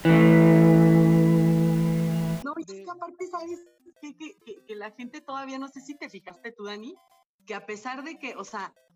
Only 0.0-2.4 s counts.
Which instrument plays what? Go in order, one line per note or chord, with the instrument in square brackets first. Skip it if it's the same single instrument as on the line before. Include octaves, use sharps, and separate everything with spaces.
[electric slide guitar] E3 A3